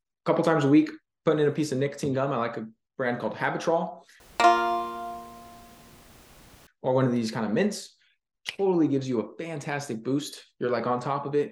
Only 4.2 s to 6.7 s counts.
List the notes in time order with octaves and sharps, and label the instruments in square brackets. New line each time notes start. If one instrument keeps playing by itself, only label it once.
[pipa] A#3 F4